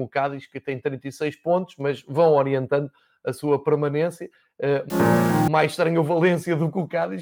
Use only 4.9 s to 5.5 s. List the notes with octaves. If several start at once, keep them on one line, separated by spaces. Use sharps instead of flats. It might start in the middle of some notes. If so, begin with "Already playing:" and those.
Already playing: F3 G#3 C#4 F4
A#2
D#3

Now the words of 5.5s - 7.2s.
mais estranho o Valência do que o Cádiz,